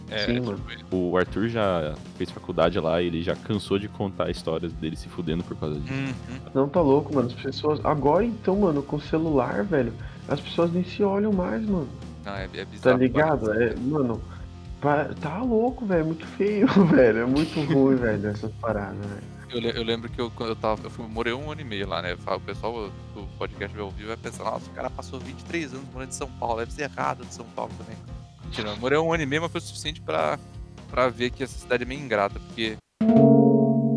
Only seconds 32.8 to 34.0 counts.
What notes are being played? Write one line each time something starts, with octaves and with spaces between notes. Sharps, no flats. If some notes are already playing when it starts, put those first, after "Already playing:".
A3
A#3
C#3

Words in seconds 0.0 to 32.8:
É, Sim, é mano. O Arthur já fez faculdade lá e ele já cansou de contar histórias dele se fudendo por causa disso. Uhum. Não tá louco, mano. As pessoas. Agora então, mano, com o celular, velho, as pessoas nem se olham mais, mano. Não, é, é Tá bizarro. ligado? É, mano. Tá louco, velho. É muito feio, velho. É muito ruim, velho, essas paradas, velho. Eu, eu lembro que eu, eu tava. Eu fui, morei um ano e meio lá, né? O pessoal do podcast vai ouvir vai pensar, nossa, o cara passou 23 anos morando em São Paulo, deve ser errado de São Paulo também. Mentira, eu morei um ano e meio, mas foi o suficiente pra, pra ver que essa cidade é meio ingrata, porque